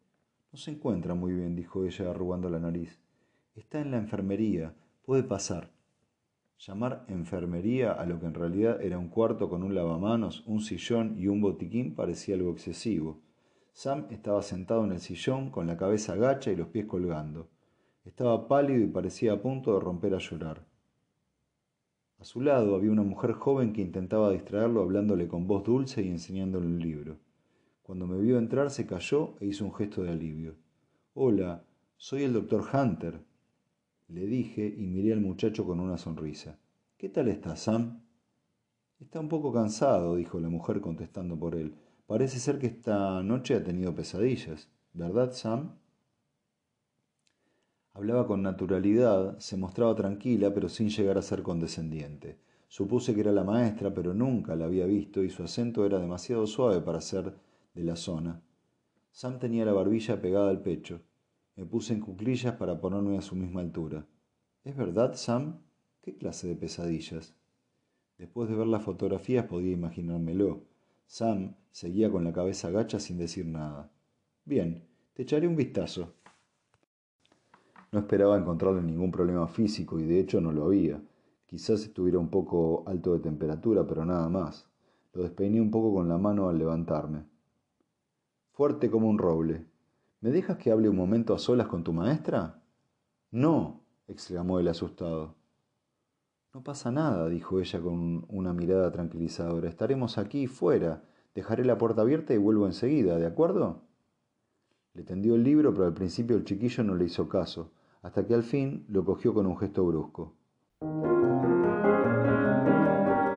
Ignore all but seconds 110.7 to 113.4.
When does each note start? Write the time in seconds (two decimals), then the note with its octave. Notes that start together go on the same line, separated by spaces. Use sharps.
110.81 D#3
111.02 A#3 C#4 F4
111.22 C3
111.43 F3 A#3
111.64 G#3
111.84 C#4 G#4 C5
112.03 A#2
112.24 G#3 C#4
112.44 C3
112.65 D#3 G3 A#3 C#4
112.85 G3
113.06 C#4 G4 A#4